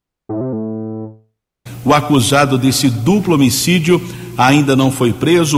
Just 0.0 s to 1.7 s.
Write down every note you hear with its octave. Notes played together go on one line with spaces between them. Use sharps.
A2
C3
A2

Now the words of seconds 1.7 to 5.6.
O acusado desse duplo homicídio ainda não foi preso.